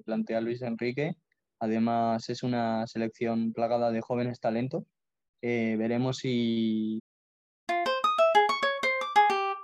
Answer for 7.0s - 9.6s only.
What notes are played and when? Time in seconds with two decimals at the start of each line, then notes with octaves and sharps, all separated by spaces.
7.69 F4
7.86 C5
8.04 D#6
8.18 E5
8.35 G#4
8.49 C#6
8.63 C#5
8.83 C5
9.01 D6
9.16 G#4
9.30 G4